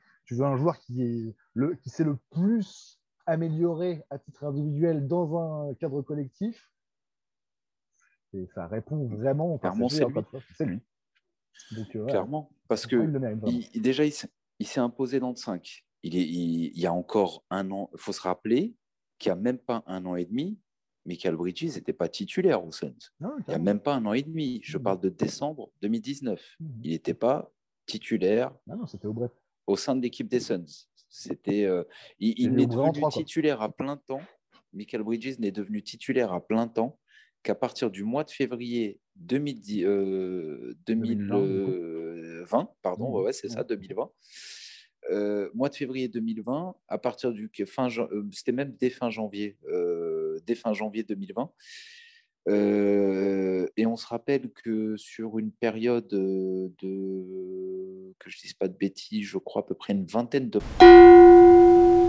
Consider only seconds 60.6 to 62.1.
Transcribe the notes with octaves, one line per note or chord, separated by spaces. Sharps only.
F4 F#5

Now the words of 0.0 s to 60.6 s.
Tu veux un joueur qui est le, qui s'est le plus amélioré à titre individuel dans un cadre collectif. Et ça répond vraiment. Clairement, c'est lui. lui. Euh, Clairement, parce que il, déjà, il s'est imposé dans le 5. Il, est, il, y a encore un an, il faut se rappeler qu'il n'y a même pas un an et demi, Michael Bridges n'était pas titulaire au Suns. il n'y a même pas un an et demi. Je mmh. parle de décembre 2019. Mmh. Il n'était pas titulaire non, au, au, sein de l'équipe des Suns. C'était, euh, il, n'est devenu titulaire à plein temps. Michael Bridges n'est devenu titulaire à plein temps qu'à partir du mois de février 2010, 2020, euh, pardon, ouais, c'est ça, 2020. Euh, mois de février 2020, à partir du fin, c'était même dès fin janvier dès fin janvier 2020. Euh, et on se rappelle que sur une période de, que je ne dise pas de bêtises, je crois à peu près une vingtaine de